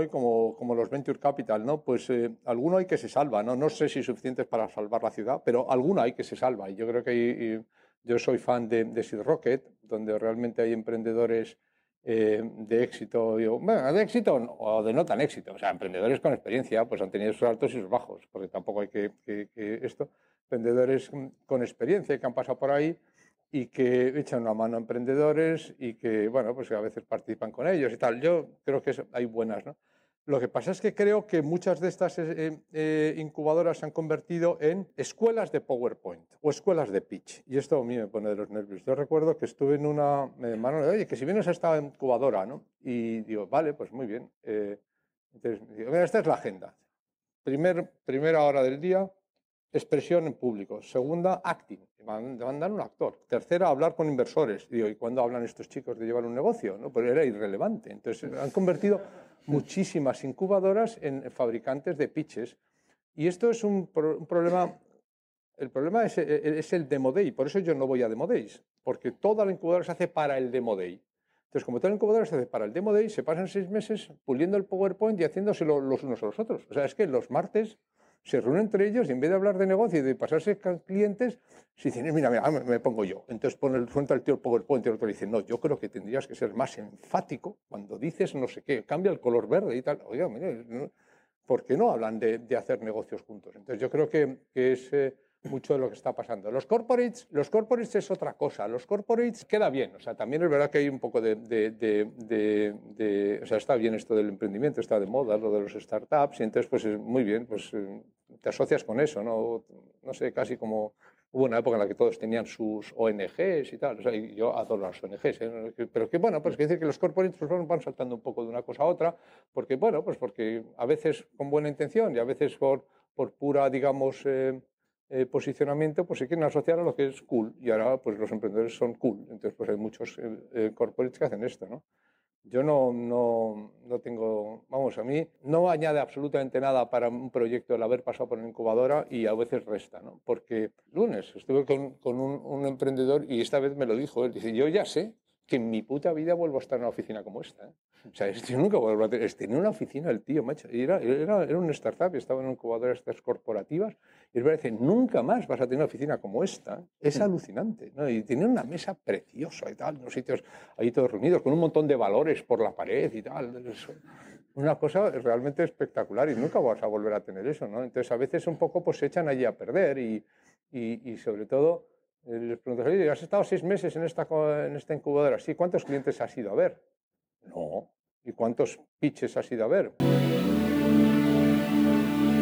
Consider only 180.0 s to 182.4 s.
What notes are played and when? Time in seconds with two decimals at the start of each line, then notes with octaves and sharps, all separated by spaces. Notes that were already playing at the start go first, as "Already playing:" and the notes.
Already playing: C#3 F#3 B3 E4 B4
180.37 E2 D3 A3 D4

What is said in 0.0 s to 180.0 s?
Y como, como los venture capital, ¿no? Pues alguno hay que se salva, ¿no? No sé si suficientes para salvar la ciudad, pero alguno hay que se salva. Y yo creo que hay, yo soy fan de, de Seed Rocket, donde realmente hay emprendedores eh, de éxito, bueno, de éxito o de no tan éxito, o sea, emprendedores con experiencia, pues han tenido sus altos y sus bajos, porque tampoco hay que, que, esto, emprendedores con experiencia que han pasado por ahí y que echan una mano a emprendedores y que, bueno, pues a veces participan con ellos y tal. Yo creo que hay buenas, ¿no? Lo que pasa es que creo que muchas de estas eh, eh, incubadoras se han convertido en escuelas de PowerPoint o escuelas de pitch. Y esto a mí me pone de los nervios. Yo recuerdo que estuve en una... Me llamaron, oye, que si vienes a esta incubadora, ¿no? Y digo, vale, pues muy bien. Eh, entonces, digo, mira, esta es la agenda. Primer, primera hora del día, expresión en público. Segunda, acting. Mandan un actor. Tercera, hablar con inversores. Y digo, ¿y cuándo hablan estos chicos de llevar un negocio? ¿no? Pues era irrelevante. Entonces, han convertido muchísimas incubadoras en fabricantes de pitches. Y esto es un, problema. El problema es, es, el Demo Day. Por eso yo no voy a Demo Days. Porque toda la incubadora se hace para el Demo Day. Entonces, como toda la incubadora se hace para el Demo Day, se pasan seis meses puliendo el PowerPoint y haciéndoselo los unos a los otros. O sea, es que los martes se reúnen entre ellos y en vez de hablar de negocio y de pasarse clientes, se dicen, mira, mira, me pongo yo. Entonces pone el, suelta el tío el PowerPoint y el otro dice, no, yo creo que tendrías que ser más enfático cuando dices no sé qué, cambia el color verde y tal. Oiga, mira, ¿por qué no hablan de, hacer negocios juntos? Entonces yo creo que, es... Eh, mucho de lo que está pasando. Los corporates, los corporates es otra cosa. Los corporates queda bien. O sea, también es verdad que hay un poco de, de, o sea, está bien esto del emprendimiento, está de moda, lo de los startups, y entonces, pues es muy bien, pues eh, te asocias con eso, ¿no? No sé, casi como hubo una época en la que todos tenían sus ONGs y tal. O sea, yo adoro las ONGs, ¿eh? pero que bueno, pues quiere decir que los corporates pues, van saltando un poco de una cosa a otra, porque bueno, pues porque a veces con buena intención y a veces por, por pura, digamos, eh, eh, posicionamiento, pues se quieren asociar a lo que es cool. Y ahora, pues los emprendedores son cool. Entonces, pues hay muchos eh, eh, corporates que hacen esto, ¿no? Yo no, no, no, tengo, vamos, a mí no añade absolutamente nada para un proyecto el haber pasado por una incubadora y a veces resta, ¿no? Porque lunes estuve con, con un, un, emprendedor y esta vez me lo dijo él, dice, yo ya sé que en mi puta vida vuelvo a estar en una oficina como esta. ¿eh? O sea, yo nunca vuelvo a tener. Tenía una oficina el tío, macho. Y era, era, era un startup, estaba en un incubador de estas corporativas. Y me dice, nunca más vas a tener una oficina como esta. Es alucinante. ¿no? Y tiene una mesa preciosa y tal, unos sitios ahí todos reunidos, con un montón de valores por la pared y tal. Una cosa realmente espectacular y nunca vas a volver a tener eso. ¿no? Entonces, a veces un poco pues, se echan allí a perder y, y, y sobre todo les preguntas, ¿has estado seis meses en esta, incubadora? Sí, ¿cuántos clientes has ido a ver? No. ¿Y cuántos pitches has ido a ver?